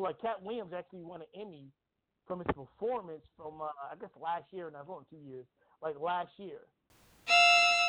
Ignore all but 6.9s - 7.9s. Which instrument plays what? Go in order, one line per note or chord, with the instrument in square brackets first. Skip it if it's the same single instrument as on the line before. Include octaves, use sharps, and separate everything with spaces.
[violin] F5 E6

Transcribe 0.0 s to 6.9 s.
Like Katt Williams actually won an Emmy from his performance from uh, I guess last year, and I've only two years. Like last year,